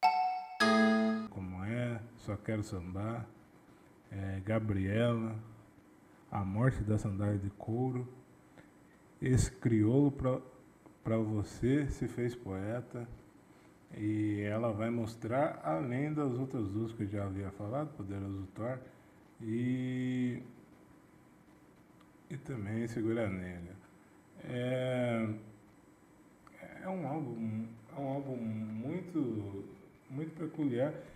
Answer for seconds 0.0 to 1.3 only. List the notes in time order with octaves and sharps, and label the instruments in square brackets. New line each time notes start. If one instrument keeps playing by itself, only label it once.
[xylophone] F#5 A5
[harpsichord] A2 G#4 [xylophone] D#6 G#6